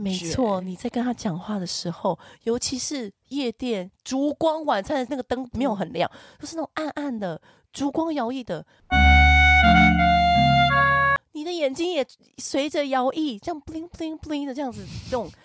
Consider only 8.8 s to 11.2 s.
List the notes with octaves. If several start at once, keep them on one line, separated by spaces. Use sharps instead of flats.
D2 D3 G#3 F#5
D3 F3 A3 D4 F5
F#5
F5
C#3 G#3 B3
C#5